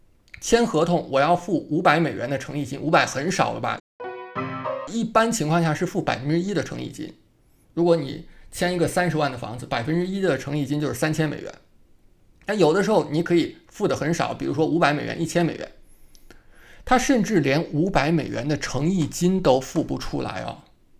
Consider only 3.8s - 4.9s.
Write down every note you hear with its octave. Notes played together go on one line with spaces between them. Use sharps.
F#4 B4
A1 C3 D6 E6 B6 D#7
C5 C#5 D#5 A#5 C6 D6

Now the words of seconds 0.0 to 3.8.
签合同我要付五百美元的诚意金，五百很少了吧？